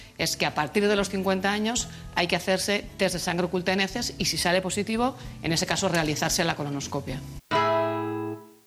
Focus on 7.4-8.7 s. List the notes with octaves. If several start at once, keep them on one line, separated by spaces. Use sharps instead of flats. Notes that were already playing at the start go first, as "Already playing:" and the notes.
A2 E4 G#4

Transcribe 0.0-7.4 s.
es que a partir de los 50 años hay que hacerse test de sangre oculta en heces y si sale positivo, en ese caso realizarse la colonoscopia.